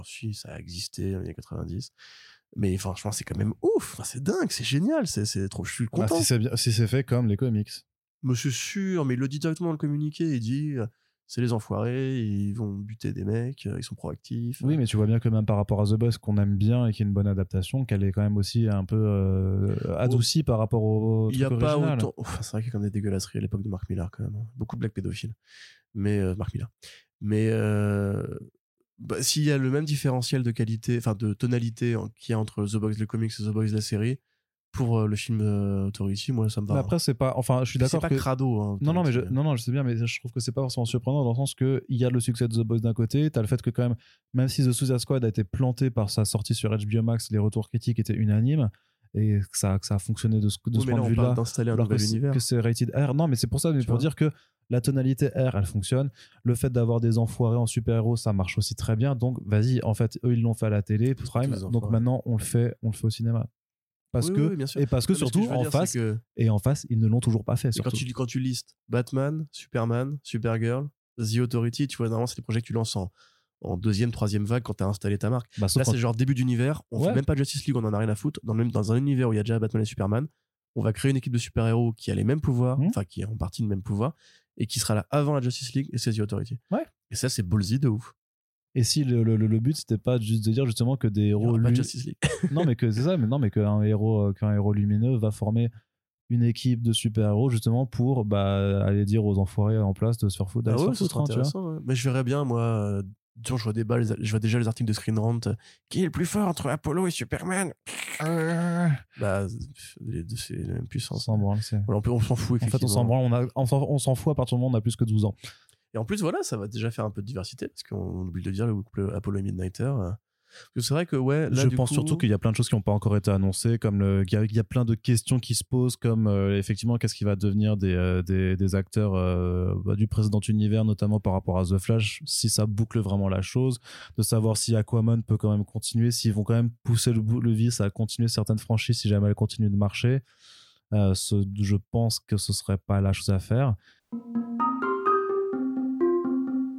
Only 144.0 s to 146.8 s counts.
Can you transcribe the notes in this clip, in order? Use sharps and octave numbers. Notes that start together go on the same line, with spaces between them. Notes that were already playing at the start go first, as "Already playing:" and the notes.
A#3
A#3
C4 A#5 D#6
G4 C6 F6
G4 D#6 G6
G4
C4
C4
F4
C4
C4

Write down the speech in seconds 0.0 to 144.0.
Enfin, si, ça a existé dans les années 90. Mais franchement, c'est quand même ouf. C'est dingue, c'est génial. C'est, c'est trop, je suis Bah, content. si c'est si fait comme les comics. Monsieur sûr, mais il le dit directement dans le communiqué. Il dit, euh, c'est les enfoirés, ils vont buter des mecs, euh, ils sont proactifs. Oui, mais tu vois bien que même par rapport à The Boys qu'on aime bien et qui est une bonne adaptation, qu'elle est quand même aussi un peu euh, adoucie par rapport au Il n'y a pas autant. Enfin, c'est vrai qu'il y a quand même des dégueulasseries à l'époque de Mark Millar, quand même. hein. Beaucoup de blagues pédophiles. Mais, euh, Mark Millar. Mais, euh, bah, s'il y a le même différentiel de qualité, enfin, de tonalité en- qu'il y a entre The Boys, le comics et The Boys, la série, pour euh, le film euh, Authority, moi, ça me va. Mais après, c'est pas. Enfin, je suis Puis c'est d'accord pas que. crado, hein, Non, non, mais je, non, non, je sais bien, mais je trouve que c'est pas forcément surprenant dans le sens que il y a le succès de The Boys d'un côté, t'as le fait que quand même, même si The Suicide Squad a été planté par sa sortie sur HBO Max, les retours critiques étaient unanimes et que ça, que ça a fonctionné de ce, de Oui, ce point là, de vue-là. d'installer un que univers. que c'est rated R. Non, mais c'est pour ça, mais Tu pour vois. dire que la tonalité R, elle fonctionne. Le fait d'avoir des enfoirés en super-héros, ça marche aussi très bien. Donc, vas-y, en fait, eux, ils l'ont fait à la télé, Prime. Donc maintenant, on le fait, on le fait au cinéma. Parce Oui, que, oui, bien sûr. et parce que Non, surtout, en dire, face, que- et en face, ils ne l'ont toujours pas fait. Quand tu, quand tu listes Batman, Superman, Supergirl, The Authority, tu vois, normalement, c'est des projets que tu lances en, en deuxième, troisième vague quand t'as installé ta marque. Bah, Là, c'est genre début d'univers. On Ouais. fait même pas Justice League, on en a rien à foutre. Dans, le même, dans un univers où il y a déjà Batman et Superman, on va créer une équipe de super-héros qui a les mêmes pouvoirs, Mhm. enfin, qui a en partie le même pouvoir, et qui sera là avant la Justice League, et The Authority. Ouais. Et ça, c'est ballsy de ouf. Et si le, le, but c'était pas juste de dire justement que des héros aura pas de lu- Justice League. non mais que c'est ça mais non mais qu'un héros euh, qu'un héros lumineux va former une équipe de super héros justement pour bah aller dire aux enfoirés en place de se faire foutre Ah ouais, foutre, hein, tu vois. intéressant. ouais. Mais je verrais bien, moi, euh, je vois, des balles, je vois déjà les articles de Screen Rant. euh, Qui est le plus fort entre Apollo et Superman Bah, les deux, c'est la même on puissance. s'en branle c'est Voilà, on, on s'en fout, en fait on s'en branle on a on s'en on s'en fout à partir du moment où on a plus que 12 ans Et en plus, voilà, ça va déjà faire un peu de diversité, parce qu'on oublie de dire, le couple Apollo et Midnighter. C'est vrai que, ouais, là, je du pense coup- surtout qu'il y a plein de choses qui n'ont pas encore été annoncées, comme le, il y a, il y a plein de questions qui se posent, comme euh, effectivement qu'est-ce qui va devenir des, euh, des, des acteurs euh, bah, du précédent univers, notamment par rapport à The Flash, si ça boucle vraiment la chose, de savoir si Aquaman peut quand même continuer, s'ils vont quand même pousser le, vis à continuer certaines franchises si jamais elles continuent de marcher. Euh, ce- je pense que ce serait pas la chose à faire.